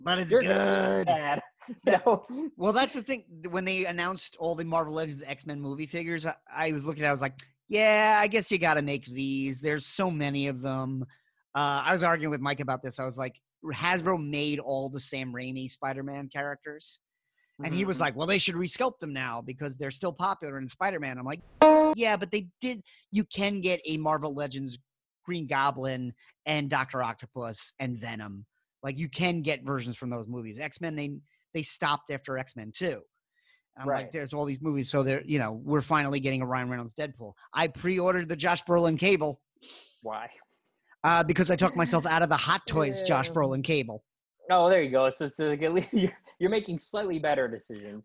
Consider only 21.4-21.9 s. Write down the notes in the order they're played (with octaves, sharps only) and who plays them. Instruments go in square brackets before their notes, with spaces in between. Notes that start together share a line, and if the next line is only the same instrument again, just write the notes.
[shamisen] D#4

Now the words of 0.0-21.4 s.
but it's You're good. Sad. Know? Well, that's the thing. When they announced all the Marvel Legends X Men movie figures, I, I was looking at. I was like, "Yeah, I guess you got to make these." There's so many of them. Uh, I was arguing with Mike about this. I was like, Hasbro made all the Sam Raimi Spider-Man characters, and he was Mhm. like, "Well, they should resculpt them now because they're still popular in Spider-Man." I'm like,